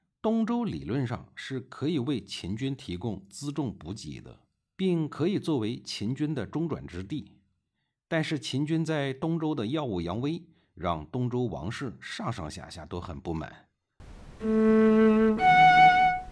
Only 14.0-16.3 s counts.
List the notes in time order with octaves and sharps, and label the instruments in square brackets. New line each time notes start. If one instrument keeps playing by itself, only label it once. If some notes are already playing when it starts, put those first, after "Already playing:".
[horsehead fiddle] A3
F#5